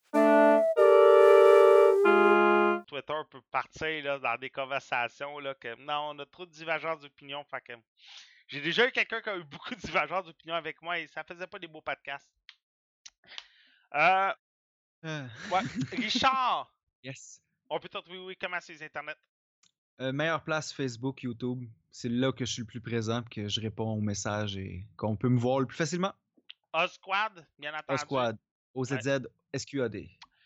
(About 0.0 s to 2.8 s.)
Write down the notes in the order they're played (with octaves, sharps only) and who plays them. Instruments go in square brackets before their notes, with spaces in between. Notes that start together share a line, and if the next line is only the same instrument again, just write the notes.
[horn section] A3 D4 [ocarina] E5
[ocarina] G4 [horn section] A4 A#4 D5
[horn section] G#3 F4 G#4